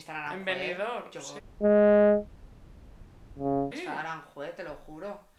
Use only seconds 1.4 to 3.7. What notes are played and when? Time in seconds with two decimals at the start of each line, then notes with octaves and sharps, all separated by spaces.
1.63 G#3
3.39 C#3